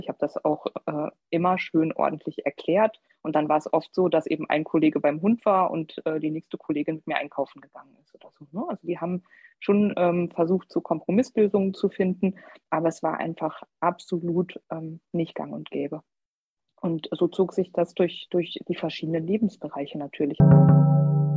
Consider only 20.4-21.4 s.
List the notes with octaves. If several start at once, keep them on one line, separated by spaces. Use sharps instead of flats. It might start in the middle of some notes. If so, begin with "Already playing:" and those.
Already playing: D3 F3
D3
D3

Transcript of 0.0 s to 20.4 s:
Ich habe das auch äh, immer schön ordentlich erklärt. Und dann war es oft so, dass eben ein Kollege beim Hund war und äh, die nächste Kollegin mit mir einkaufen gegangen ist oder so. Ne? Also die haben schon ähm, versucht, so Kompromisslösungen zu finden, aber es war einfach absolut ähm, nicht gang und gäbe. Und so zog sich das durch, durch die verschiedenen Lebensbereiche natürlich.